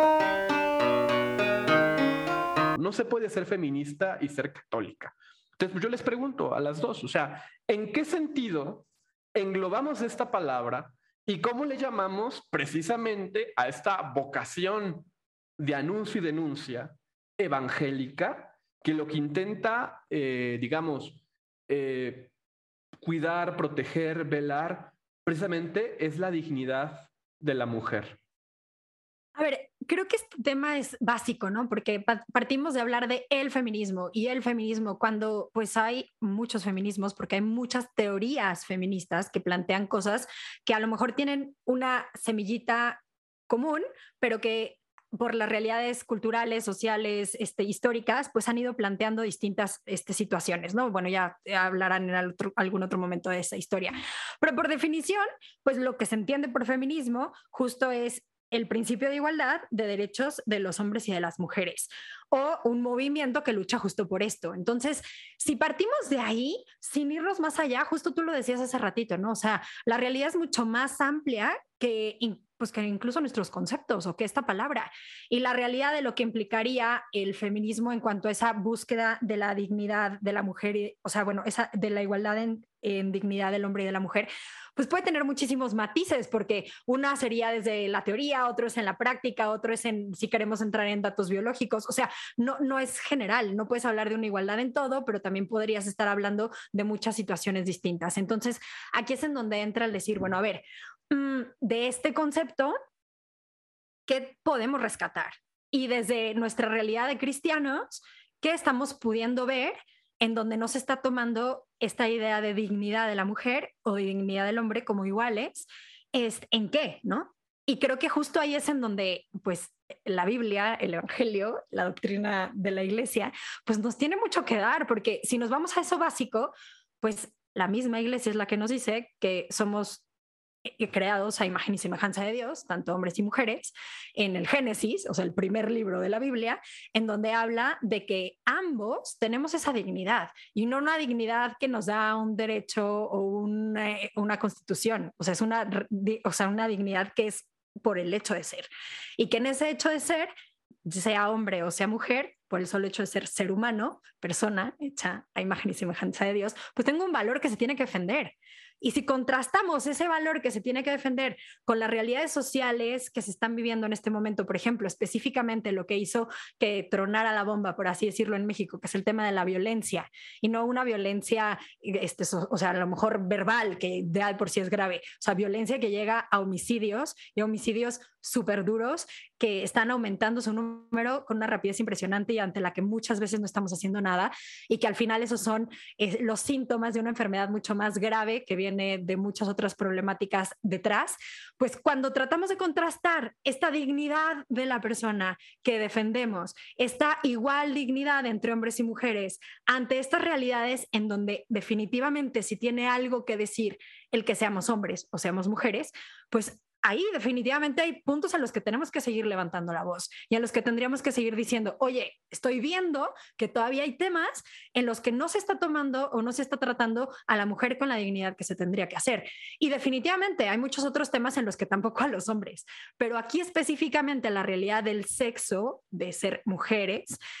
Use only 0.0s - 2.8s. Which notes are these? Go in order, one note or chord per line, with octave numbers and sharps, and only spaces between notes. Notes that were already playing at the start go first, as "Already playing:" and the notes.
Already playing: D#4
G3
D4
B2
B2
G#3
D#3
C#4
F4
D#3